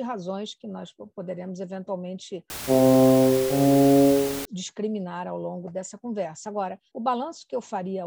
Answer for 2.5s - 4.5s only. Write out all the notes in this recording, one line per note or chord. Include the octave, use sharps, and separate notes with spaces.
C3
C#3